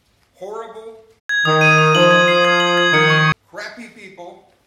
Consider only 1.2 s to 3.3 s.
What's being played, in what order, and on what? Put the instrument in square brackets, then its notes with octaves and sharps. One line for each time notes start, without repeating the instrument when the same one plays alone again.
[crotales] G#6
[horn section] D#3 [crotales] D#6
[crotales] D#7
D#6
[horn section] F3 [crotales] F#7
[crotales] G#6
C7
G#6
F#7
G#6
[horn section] D#3 [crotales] C#7
[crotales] C#6